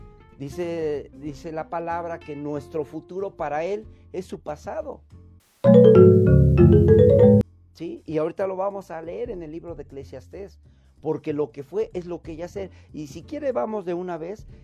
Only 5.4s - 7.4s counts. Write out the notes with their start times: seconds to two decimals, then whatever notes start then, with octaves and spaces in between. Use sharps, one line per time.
5.64 B2 F#3 A3 C#5
5.74 B4
5.85 A4
5.95 G#2 F3 G#3 F#4
6.27 D2 C#3 F3
6.58 F#2 D3 F3 A3 F4
6.73 G#4
6.88 G#2 G#3 A4
6.99 B4
7.10 C#5
7.19 A2 G#3 B4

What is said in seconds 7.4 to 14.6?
Y ahorita lo vamos a leer en el libro de Eclesiastés, porque lo que fue es lo que ya sé. Y si quiere vamos de una vez,